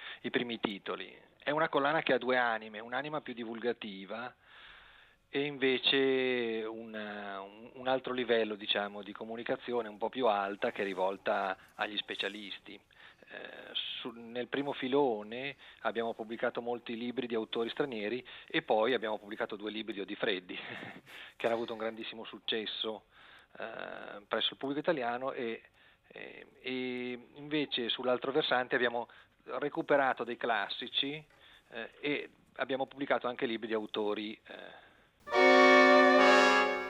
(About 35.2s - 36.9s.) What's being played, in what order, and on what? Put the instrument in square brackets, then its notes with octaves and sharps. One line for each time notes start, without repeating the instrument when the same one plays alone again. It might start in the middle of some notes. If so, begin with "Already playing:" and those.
[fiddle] C4 F#4 [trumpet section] A#4 C#6 [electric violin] D5
[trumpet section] G3 G#4 C#5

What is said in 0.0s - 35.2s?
i primi titoli. È una collana che ha due anime, un'anima più divulgativa, e invece una, un, un, altro livello diciamo, di comunicazione un po' più alta che è rivolta agli specialisti. Eh, su, nel primo filone abbiamo pubblicato molti libri di autori stranieri e poi abbiamo pubblicato due libri di Odifreddi che hanno avuto un grandissimo successo eh, presso il pubblico italiano e, e, e, invece sull'altro versante abbiamo recuperato dei classici eh, e abbiamo pubblicato anche libri di autori eh,